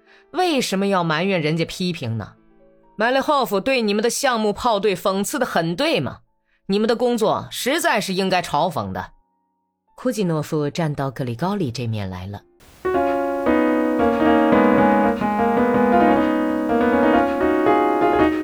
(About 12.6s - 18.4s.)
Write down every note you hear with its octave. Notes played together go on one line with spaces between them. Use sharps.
F#4
C#4 F4
B3 D#4
A#3 C#4
D#4
A#3 C#4
G#3 B3
C#4
G#3 B3
A#3
G#3
A#3
G#3 B3
G#3 B3
F4
D#4
C#4
B3 D#4
A#3
B3
C#4
D#4
C#4 F4
D#4 F#4
F4 G#4
F4 G#4
G#4
D#4 F#4